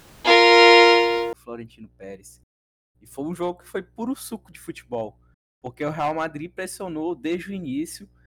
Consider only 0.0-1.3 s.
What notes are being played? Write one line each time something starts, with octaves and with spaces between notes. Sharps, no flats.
F4 A#4